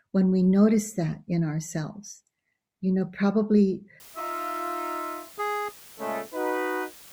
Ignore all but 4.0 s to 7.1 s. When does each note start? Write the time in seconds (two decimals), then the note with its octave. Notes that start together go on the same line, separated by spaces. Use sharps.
4.17 D#4 F4 E5
5.38 G#4
5.99 A#2 C#3 G#3 A3
6.34 D#4 F#4 B4